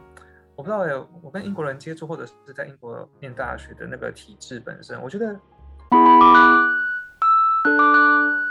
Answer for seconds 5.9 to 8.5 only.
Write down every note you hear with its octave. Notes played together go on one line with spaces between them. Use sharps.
B3 E4 G#4 B5
B5
D6
F#6
E6
D4 A4 F#6
D6
F#6